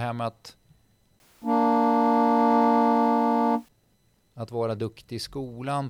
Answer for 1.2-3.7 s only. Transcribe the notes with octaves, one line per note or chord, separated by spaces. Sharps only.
A#3 D4